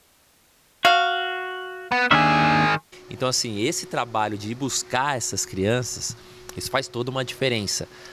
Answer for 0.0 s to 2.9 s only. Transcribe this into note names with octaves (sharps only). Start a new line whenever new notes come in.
F#4 F5
B3
D#2 D#3 D4 G#4 E5